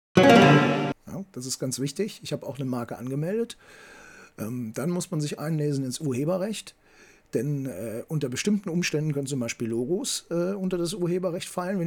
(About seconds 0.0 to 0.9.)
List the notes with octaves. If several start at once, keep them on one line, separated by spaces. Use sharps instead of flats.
F#3
C#4
A#3
G3
D3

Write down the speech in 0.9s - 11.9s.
Ja, das ist ganz wichtig. Ich habe auch eine Marke angemeldet. Ähm, dann muss man sich einlesen ins Urheberrecht. Denn äh, unter bestimmten Umständen können zum Beispiel Logos äh, unter das Urheberrecht fallen, wenn